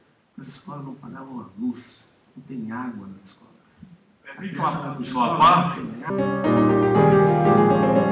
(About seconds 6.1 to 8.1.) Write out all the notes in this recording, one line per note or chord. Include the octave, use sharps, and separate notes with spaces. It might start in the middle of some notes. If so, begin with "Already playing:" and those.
Already playing: C3 G3
C#4
A#2 G3 D#4
D#4
G4
G4
C3 D#3 G3 G#4
G4
F4
A#2 F3 G#3 G4
G#4
C#4
C4
G3 C#4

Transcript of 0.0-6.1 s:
Porque as escolas não pagavam a luz, não tem água nas escolas. Permite uma, uma parte,